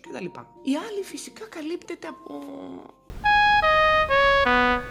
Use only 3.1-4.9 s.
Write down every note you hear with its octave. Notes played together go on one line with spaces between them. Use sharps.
G#5
D#5
C#5
B3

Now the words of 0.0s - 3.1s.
κτλ. Η άλλη φυσικά καλύπτεται από